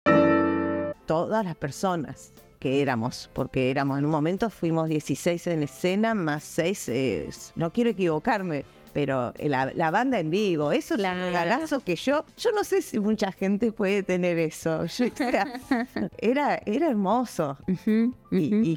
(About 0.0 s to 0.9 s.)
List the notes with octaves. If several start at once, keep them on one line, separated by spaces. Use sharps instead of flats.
F#2 E3 A3 D5 E6 A#6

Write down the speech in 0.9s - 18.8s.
todas las personas que éramos, porque éramos en un momento fuimos 16 en escena más 6, eh, no quiero equivocarme, pero la, banda en vivo, eso es un regalazo que yo, yo no sé si mucha gente puede tener eso. era, era hermoso. Y,